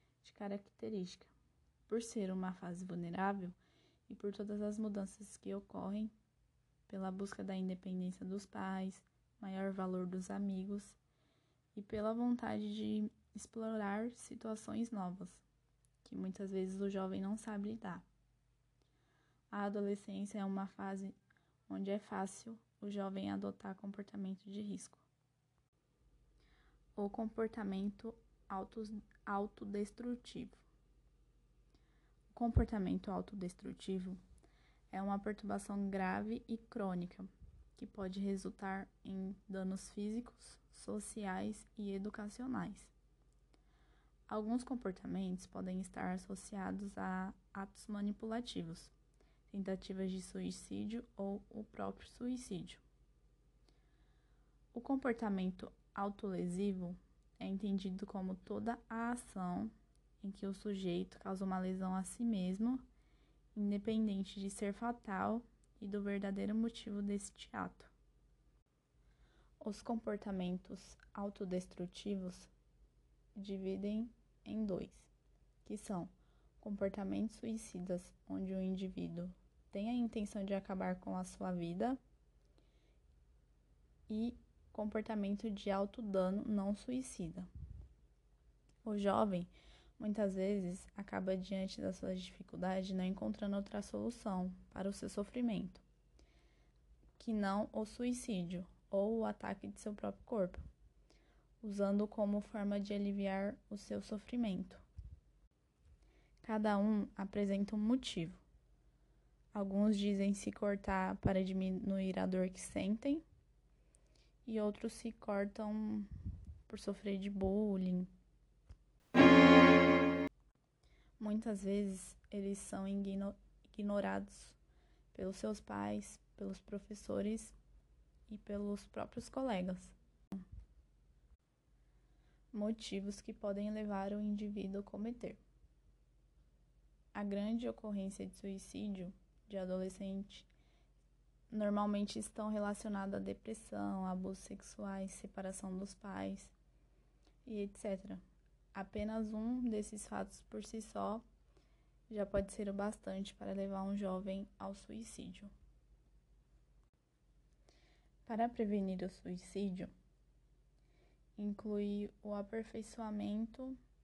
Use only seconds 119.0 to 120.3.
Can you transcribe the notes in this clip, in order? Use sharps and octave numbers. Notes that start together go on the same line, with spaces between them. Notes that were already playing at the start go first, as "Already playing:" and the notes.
F2 C#4 F4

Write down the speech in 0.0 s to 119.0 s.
de característica. Por ser uma fase vulnerável e por todas as mudanças que ocorrem, pela busca da independência dos pais, maior valor dos amigos e pela vontade de explorar situações novas, que muitas vezes o jovem não sabe lidar. A adolescência é uma fase onde é fácil o jovem adotar comportamento de risco. O comportamento autodestrutivo. O comportamento autodestrutivo é uma perturbação grave e crônica que pode resultar em danos físicos, sociais e educacionais. Alguns comportamentos podem estar associados a atos manipulativos, tentativas de suicídio ou o próprio suicídio. O comportamento autolesivo é entendido como toda a ação em que o sujeito causa uma lesão a si mesmo, independente de ser fatal e do verdadeiro motivo deste ato. Os comportamentos autodestrutivos dividem em dois, que são comportamentos suicidas, onde o indivíduo tem a intenção de acabar com a sua vida, e comportamento de autodano não suicida. O jovem muitas vezes acaba diante das suas dificuldades não encontrando outra solução para o seu sofrimento, que não o suicídio ou o ataque de seu próprio corpo, usando como forma de aliviar o seu sofrimento. Cada um apresenta um motivo. Alguns dizem se cortar para diminuir a dor que sentem, e outros se cortam por sofrer de bullying,